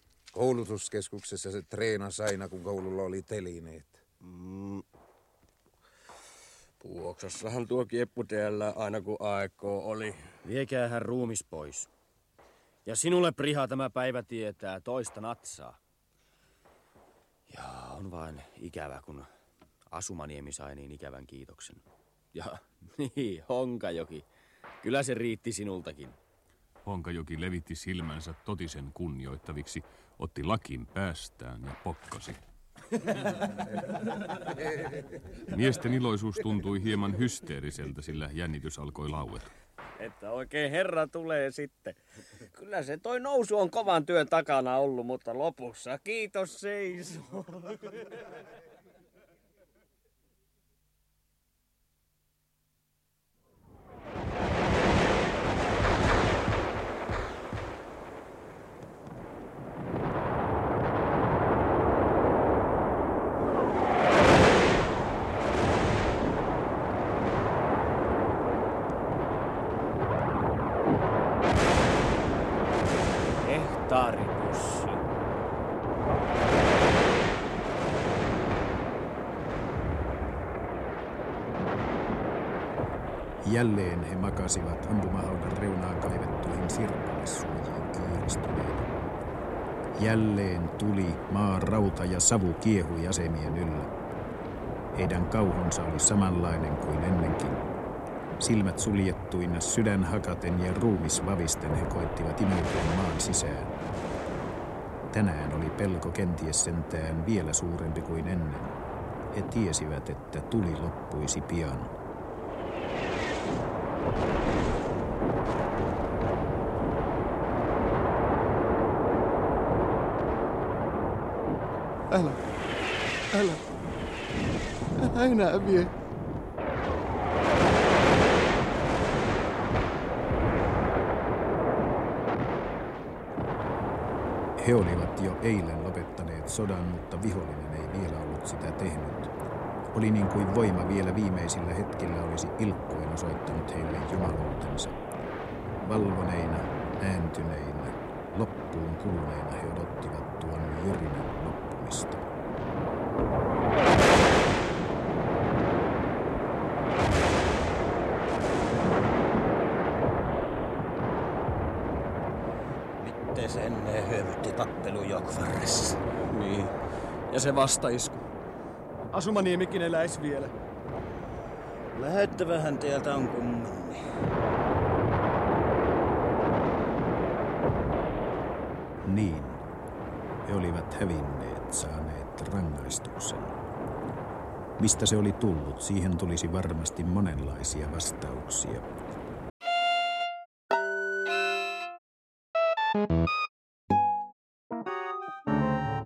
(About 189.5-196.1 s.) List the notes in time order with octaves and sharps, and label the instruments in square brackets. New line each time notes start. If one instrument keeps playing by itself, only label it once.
[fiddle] F5
[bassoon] G3 [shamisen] E5 A#5 [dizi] F#6
[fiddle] F4 E6
[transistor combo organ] E5
A5
G#3
E2
D#6
[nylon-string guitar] G#5
[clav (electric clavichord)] A#3 E4 A#4
[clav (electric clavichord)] F#4 G4 [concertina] C#5 F#5 A#5 [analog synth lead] D#6
[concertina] G5
[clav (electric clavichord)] D2 C#3 [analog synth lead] A3 [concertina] C4 G5 A#5 [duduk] D4
[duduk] C5
[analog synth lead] A2 [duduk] D3